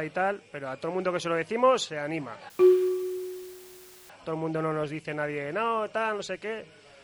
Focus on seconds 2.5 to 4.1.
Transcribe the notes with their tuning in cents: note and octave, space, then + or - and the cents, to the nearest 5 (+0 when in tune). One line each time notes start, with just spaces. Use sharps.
F#4 -15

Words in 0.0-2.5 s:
y tal, pero a todo el mundo que se lo decimos se anima.